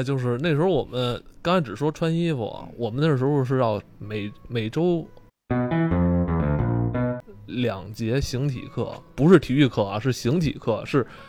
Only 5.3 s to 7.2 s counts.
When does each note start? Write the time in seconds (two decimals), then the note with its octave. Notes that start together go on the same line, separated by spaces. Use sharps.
5.51 B2
5.71 E3
5.91 F2
6.28 E2
6.40 D2
6.59 A#1
6.94 B2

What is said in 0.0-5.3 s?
就是那时候我们刚才只说穿衣服，我们那时候是要每每周